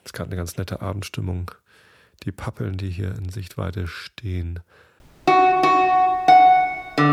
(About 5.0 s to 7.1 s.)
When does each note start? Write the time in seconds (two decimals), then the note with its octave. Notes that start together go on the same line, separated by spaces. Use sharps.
5.27 F#4
5.63 F#4
6.28 F#5
6.98 D3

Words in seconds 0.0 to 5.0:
Es gab eine ganz nette Abendstimmung. Die Pappeln, die hier in Sichtweite stehen,